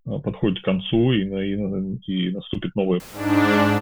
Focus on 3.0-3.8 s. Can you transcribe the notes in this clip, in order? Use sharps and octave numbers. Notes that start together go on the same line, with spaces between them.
G#2 D4